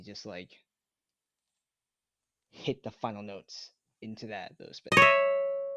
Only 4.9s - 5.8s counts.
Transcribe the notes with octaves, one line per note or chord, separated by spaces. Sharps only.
D#5
C#5
E5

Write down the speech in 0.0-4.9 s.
just like hit the final notes into that those